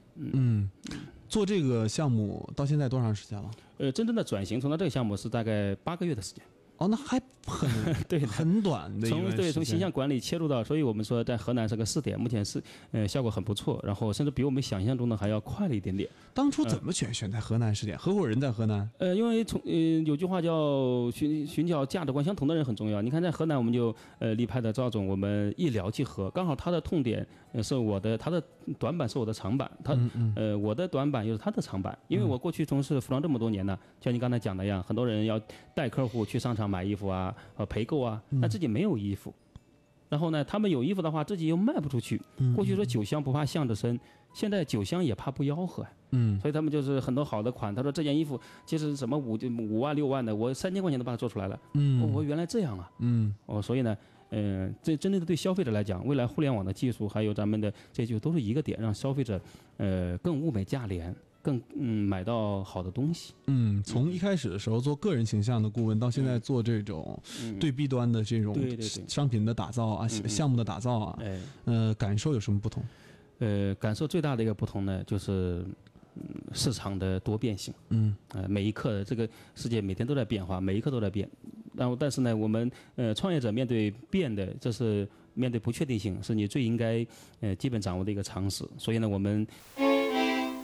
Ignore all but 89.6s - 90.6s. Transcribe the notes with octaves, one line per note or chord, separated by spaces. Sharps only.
C#4 F4 A4 C#5
C4 E4 G4 C5